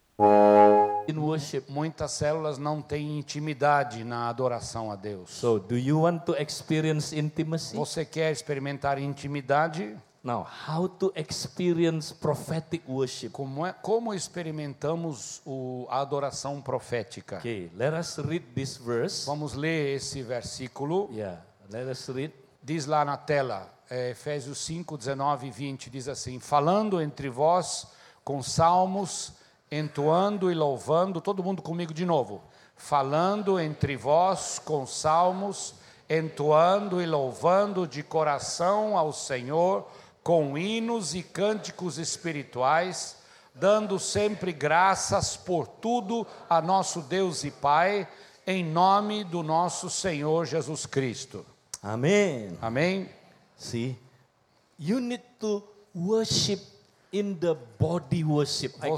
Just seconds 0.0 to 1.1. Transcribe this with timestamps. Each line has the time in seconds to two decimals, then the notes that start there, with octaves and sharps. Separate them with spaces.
0.20 G#2 G#5